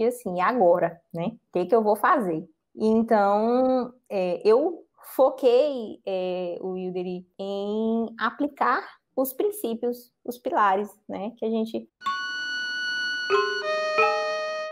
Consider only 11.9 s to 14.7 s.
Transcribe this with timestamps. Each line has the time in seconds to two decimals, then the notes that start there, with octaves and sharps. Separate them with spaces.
12.06 C#6 F#6
13.30 G4 G#4 C6
13.64 D#5
13.98 A4 G#5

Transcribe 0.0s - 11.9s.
assim, agora, né, o que, que eu vou fazer? Então, é, eu foquei é, o Udemy em aplicar os princípios, os pilares, né, que a gente